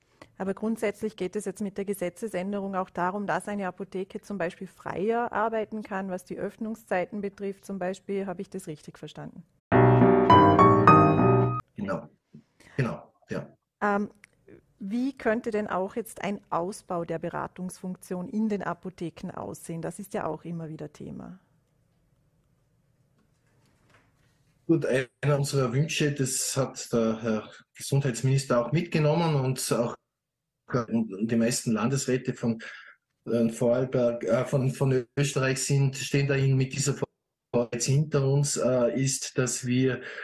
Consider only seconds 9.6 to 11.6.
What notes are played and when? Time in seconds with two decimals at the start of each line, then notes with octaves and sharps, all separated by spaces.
9.72 B1 B2 G3
10.01 B1 B2 G3
10.30 G#1 G2 D#3 B5
10.59 A#1 G#2 G3 C#6
10.87 G#1 G2 D#3 D#6
11.17 B1 B2 G3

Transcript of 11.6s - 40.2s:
Genau, genau, ja. Ähm, wie könnte denn auch jetzt ein Ausbau der Beratungsfunktion in den Apotheken aussehen? Das ist ja auch immer wieder Thema. Gut, einer unserer Wünsche, das hat der Herr Gesundheitsminister auch mitgenommen und auch die meisten Landesräte von äh, Vorarlberg, äh, von, von Österreich sind, stehen dahin mit dieser jetzt hinter uns, äh, ist, dass wir,